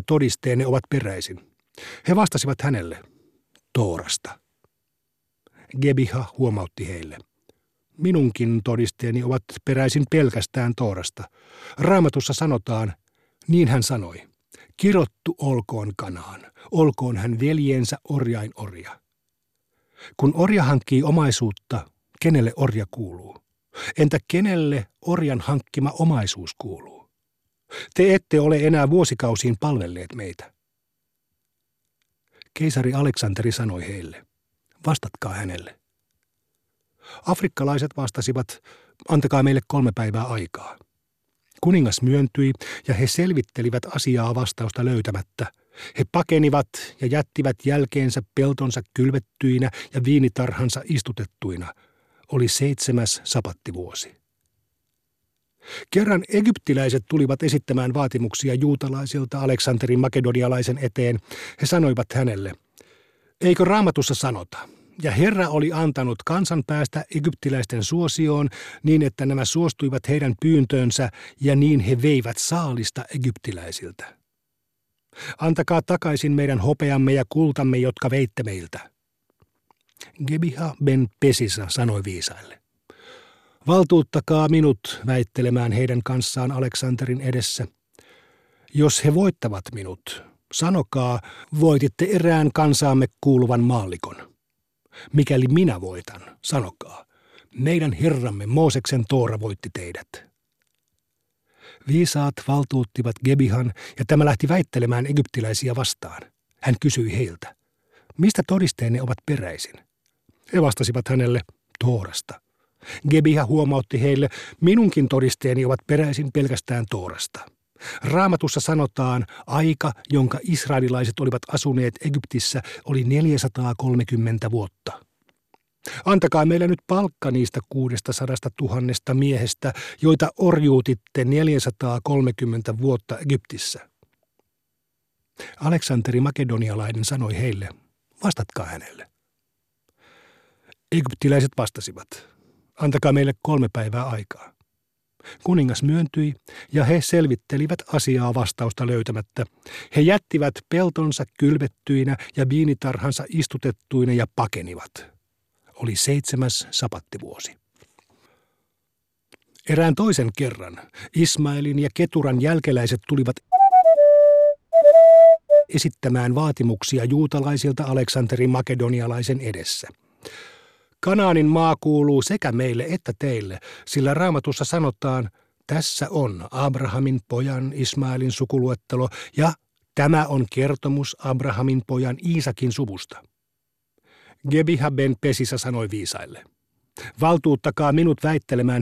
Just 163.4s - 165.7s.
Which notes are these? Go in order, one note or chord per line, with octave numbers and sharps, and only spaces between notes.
F#5
G5
F#5
E5
D5
E5
D5
E5
D5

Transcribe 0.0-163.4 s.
todisteenne ovat peräisin? He vastasivat hänelle, Toorasta. Gebiha huomautti heille. Minunkin todisteeni ovat peräisin pelkästään Toorasta. Raamatussa sanotaan, niin hän sanoi, kirottu olkoon kanaan, olkoon hän veljensä orjain orja. Kun orja hankkii omaisuutta, kenelle orja kuuluu? Entä kenelle orjan hankkima omaisuus kuuluu? Te ette ole enää vuosikausiin palvelleet meitä. Keisari Aleksanteri sanoi heille– vastatkaa hänelle. Afrikkalaiset vastasivat, antakaa meille kolme päivää aikaa. Kuningas myöntyi ja he selvittelivät asiaa vastausta löytämättä. He pakenivat ja jättivät jälkeensä peltonsa kylvettyinä ja viinitarhansa istutettuina. Oli seitsemäs sapattivuosi. Kerran egyptiläiset tulivat esittämään vaatimuksia juutalaisilta Aleksanterin makedonialaisen eteen. He sanoivat hänelle– Eikö raamatussa sanota? Ja Herra oli antanut kansan päästä egyptiläisten suosioon niin, että nämä suostuivat heidän pyyntöönsä ja niin he veivät saalista egyptiläisiltä. Antakaa takaisin meidän hopeamme ja kultamme, jotka veitte meiltä. Gebiha ben Pesisa sanoi viisaille. Valtuuttakaa minut väittelemään heidän kanssaan Aleksanterin edessä. Jos he voittavat minut, Sanokaa, voititte erään kansaamme kuuluvan maallikon. Mikäli minä voitan, sanokaa, meidän herramme Mooseksen Toora voitti teidät. Viisaat valtuuttivat Gebihan ja tämä lähti väittelemään egyptiläisiä vastaan. Hän kysyi heiltä, mistä todisteenne ovat peräisin? He vastasivat hänelle, Toorasta. Gebiha huomautti heille, minunkin todisteeni ovat peräisin pelkästään Toorasta. Raamatussa sanotaan, aika, jonka israelilaiset olivat asuneet Egyptissä, oli 430 vuotta. Antakaa meille nyt palkka niistä 600 tuhannesta miehestä, joita orjuutitte 430 vuotta Egyptissä. Aleksanteri Makedonialainen sanoi heille, vastatkaa hänelle. Egyptiläiset vastasivat, antakaa meille kolme päivää aikaa. Kuningas myöntyi ja he selvittelivät asiaa vastausta löytämättä. He jättivät peltonsa kylvettyinä ja viinitarhansa istutettuina ja pakenivat. Oli seitsemäs sapattivuosi. Erään toisen kerran Ismailin ja Keturan jälkeläiset tulivat